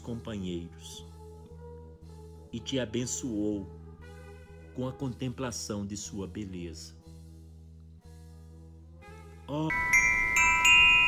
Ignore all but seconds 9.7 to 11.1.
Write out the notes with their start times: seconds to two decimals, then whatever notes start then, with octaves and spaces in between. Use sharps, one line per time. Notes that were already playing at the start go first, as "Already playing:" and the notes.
Already playing: B5 E6 G6 B6 C#7
9.93 C7 D7
10.36 B5 E6 G6 D7 E7
10.65 D#7 F7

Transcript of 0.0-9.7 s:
companheiros e te abençoou com a contemplação de sua beleza. Ó